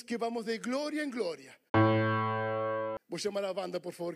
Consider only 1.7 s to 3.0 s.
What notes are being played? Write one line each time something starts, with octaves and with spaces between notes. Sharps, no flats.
A2